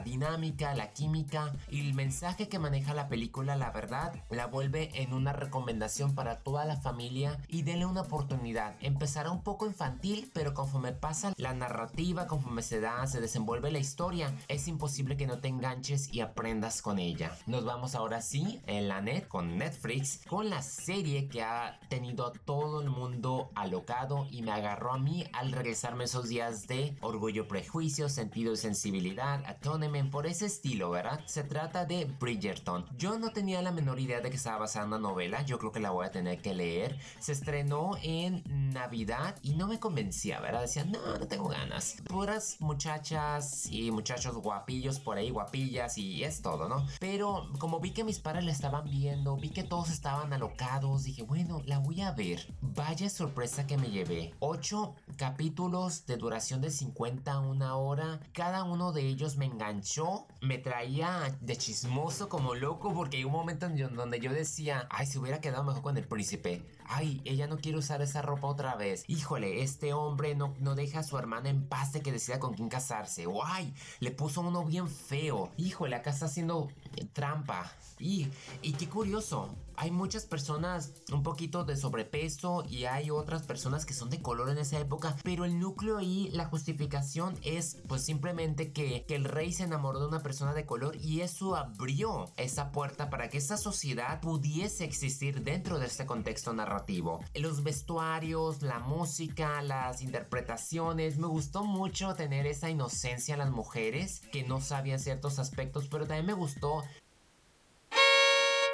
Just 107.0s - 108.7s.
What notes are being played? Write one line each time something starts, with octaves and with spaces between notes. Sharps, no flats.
A#4 C#5